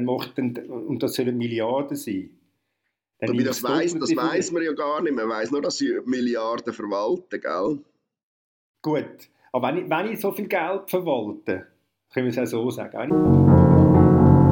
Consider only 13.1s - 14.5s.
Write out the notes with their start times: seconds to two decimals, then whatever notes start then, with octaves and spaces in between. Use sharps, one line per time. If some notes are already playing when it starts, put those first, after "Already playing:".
Already playing: D#3 F#3
13.25 F#1
13.48 F2
13.71 D#3
13.94 F#3
14.18 F#1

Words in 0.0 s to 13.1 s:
macht dann, und das sollen Milliarden sein. Dann aber das weiß das weiss man ja gar nicht. Man weiß nur, dass sie Milliarden verwalten, gell? Gut, aber wenn ich, wenn ich so viel Geld verwalte, können wir es auch so sagen, wenn